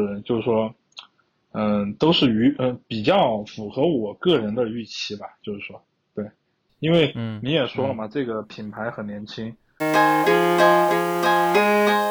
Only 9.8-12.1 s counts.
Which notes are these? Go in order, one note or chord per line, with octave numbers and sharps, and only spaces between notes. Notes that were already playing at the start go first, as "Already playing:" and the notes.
Already playing: D#3
C5 D#5 G#5
F3 G#4
C5 D#5 G#5
F3 G#4
C5 D#5 G#5
G#3 G#4
C5 D#5 G#5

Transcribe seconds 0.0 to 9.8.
就是说，嗯，都是于嗯比较符合我个人的预期吧。就是说，对，因为你也说了嘛，这个品牌很年轻，